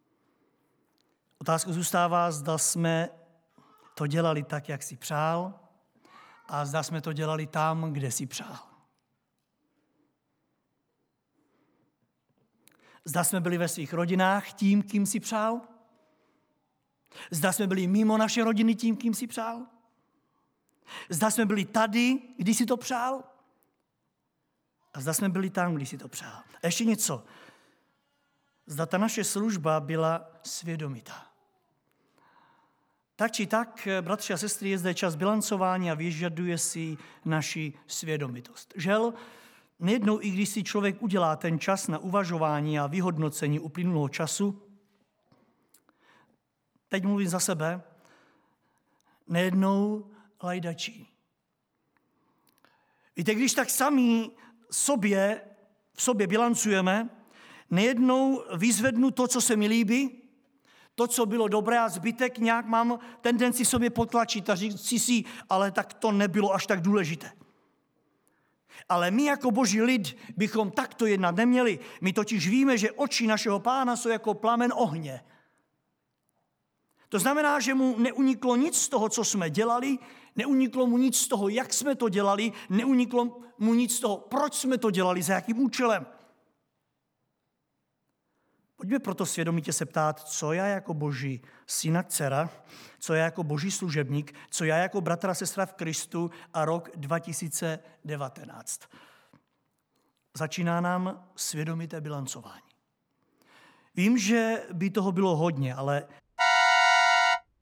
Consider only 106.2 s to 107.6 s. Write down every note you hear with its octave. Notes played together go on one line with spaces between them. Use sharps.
F5 F#5 A#5 B5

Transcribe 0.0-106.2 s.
Otázka zůstává, zda jsme to dělali tak, jak si přál a zda jsme to dělali tam, kde si přál. Zda jsme byli ve svých rodinách tím, kým si přál? Zda jsme byli mimo naše rodiny tím, kým si přál? Zda jsme byli tady, když si to přál? A zda jsme byli tam, když si to přál. A ještě něco. Zda ta naše služba byla svědomitá. Tak či tak, bratři a sestry, je zde čas bilancování a vyžaduje si naši svědomitost. Žel, nejednou, i když si člověk udělá ten čas na uvažování a vyhodnocení uplynulého času, teď mluvím za sebe, nejednou lajdačí. Víte, když tak sami sobě, v sobě bilancujeme, nejednou vyzvednu to, co se mi líbí, to, co bylo dobré a zbytek nějak mám tendenci sobě potlačit a říct si, ale tak to nebylo až tak důležité. Ale my jako boží lid bychom takto jednat neměli. My totiž víme, že oči našeho pána jsou jako plamen ohně. To znamená, že mu neuniklo nic z toho, co jsme dělali, neuniklo mu nic z toho, jak jsme to dělali, neuniklo mu nic z toho, proč jsme to dělali, za jakým účelem. Pojďme proto svědomitě se ptát, co já jako boží syna, dcera, co já jako boží služebník, co já jako bratra, sestra v Kristu a rok 2019. Začíná nám svědomité bilancování. Vím, že by toho bylo hodně, ale